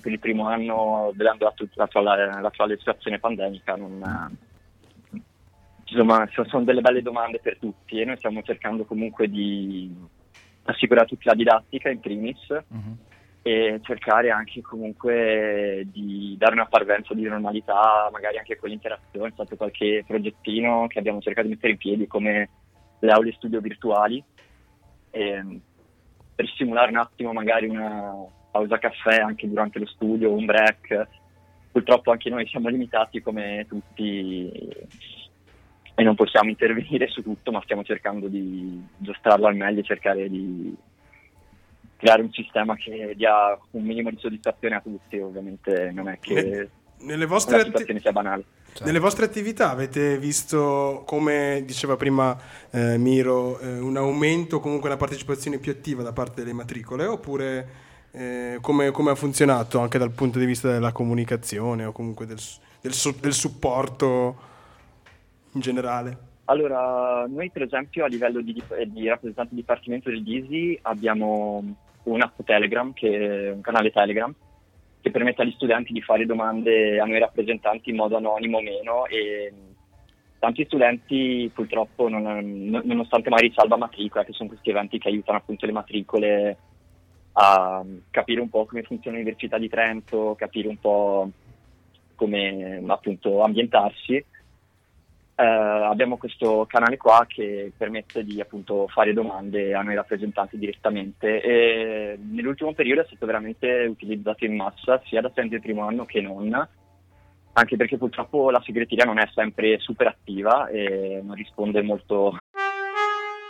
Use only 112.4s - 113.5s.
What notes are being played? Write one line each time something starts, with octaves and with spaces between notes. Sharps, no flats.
G4
G#4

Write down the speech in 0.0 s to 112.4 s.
per il primo anno vedendo l'attuale, situazione pandemica non, insomma sono delle belle domande per tutti e noi stiamo cercando comunque di assicurare tutti la didattica in primis uh-huh. E cercare anche comunque di dare una parvenza di normalità magari anche con l'interazione, è stato qualche progettino che abbiamo cercato di mettere in piedi come le aule studio virtuali e, per simulare un attimo magari una pausa caffè anche durante lo studio, un break. Purtroppo anche noi siamo limitati come tutti e non possiamo intervenire su tutto, ma stiamo cercando di giostrarlo al meglio e cercare di creare un sistema che dia un minimo di soddisfazione a tutti, ovviamente non è che nelle vostre, la situazione sia banale. Certo. Nelle vostre attività avete visto, come diceva prima eh, Miro, eh, un aumento, comunque una partecipazione più attiva da parte delle matricole oppure eh, come, come, ha funzionato anche dal punto di vista della comunicazione o comunque del, del, del supporto in generale? Allora, noi per esempio a livello di, di rappresentante di dipartimento del DISI abbiamo un'app Telegram, che è un canale Telegram, che permette agli studenti di fare domande a noi rappresentanti in modo anonimo o meno e tanti studenti purtroppo, non, nonostante magari salva matricola, che sono questi eventi che aiutano appunto le matricole a capire un po' come funziona l'Università di Trento, capire un po' come appunto ambientarsi. Uh, abbiamo questo canale qua che permette di appunto fare domande a noi rappresentanti direttamente e nell'ultimo periodo è stato veramente utilizzato in massa sia da studenti del primo anno che non anche perché purtroppo la segreteria non è sempre super attiva e non risponde molto